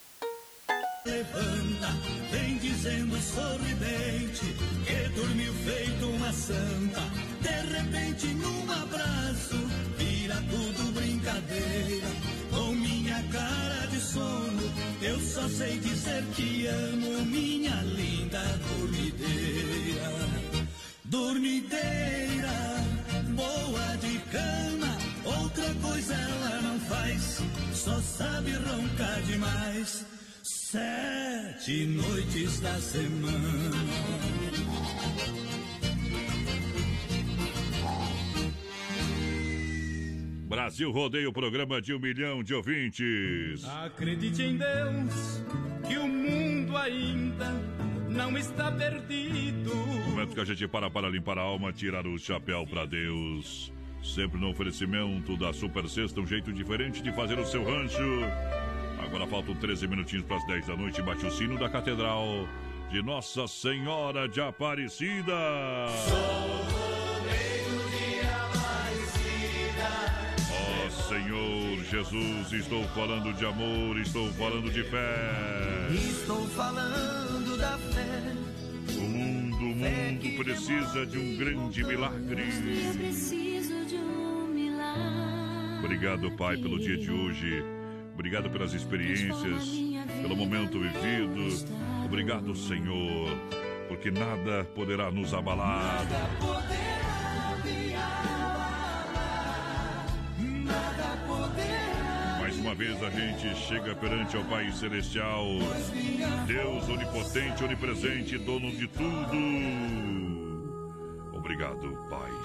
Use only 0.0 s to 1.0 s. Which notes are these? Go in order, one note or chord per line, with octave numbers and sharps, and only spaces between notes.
A#4
B3 G#4 A5
F#5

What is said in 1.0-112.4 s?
levanta, vem dizendo sorridente que dormiu feito uma santa. De repente, num abraço, vira tudo brincadeira. Com minha cara de sono, eu só sei dizer que amo minha linda dormideira. Dormideira, boa de cama, outra coisa ela não faz, só sabe roncar demais. Sete noites da semana. Brasil Rodeio, programa de um milhão de ouvintes. Acredite em Deus, que o mundo ainda não está perdido. Momento que a gente para para limpar a alma, tirar o chapéu para Deus. Sempre no oferecimento da Super Sexta, um jeito diferente de fazer o seu rancho. Agora faltam 13 minutinhos para as 10 da noite. Bate o sino da Catedral de Nossa Senhora de Aparecida. Ó Senhor Jesus, estou falando de amor, estou falando de fé. Estou falando da fé. O mundo, o mundo precisa de um grande milagre. Obrigado, Pai, pelo dia de hoje. Obrigado pelas experiências, pelo momento vivido. Obrigado, Senhor, porque nada poderá nos abalar. Poderá me abalar, nada poderá. Mais uma vez a gente chega perante ao Pai Celestial, Deus onipotente, onipresente, dono de tudo. Obrigado, Pai